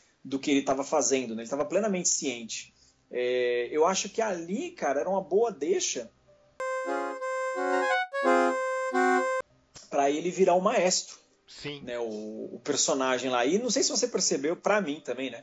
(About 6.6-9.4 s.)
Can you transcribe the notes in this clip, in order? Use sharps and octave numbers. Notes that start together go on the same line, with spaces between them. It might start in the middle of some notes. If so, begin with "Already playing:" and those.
Already playing: C5
C#4 F4 G#4
C5
C#4 F#4
A#5
G#5
F#5
C#5
C4 F4 G#4 C5
C4 F#4 C5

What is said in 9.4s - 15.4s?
para ele virar o maestro. Sim. Né, o, o, personagem lá. E não sei se você percebeu, para mim também, né?